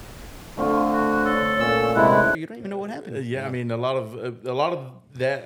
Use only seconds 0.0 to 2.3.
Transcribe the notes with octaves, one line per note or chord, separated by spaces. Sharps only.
D3 A3 C4 F4
F#4
A4 C#5
A#2 D3 C#4 E6
C3 G#3 E4 F#5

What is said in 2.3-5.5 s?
You don't even know what happened. Uh, yeah, I mean, a lot of uh, a lot of that.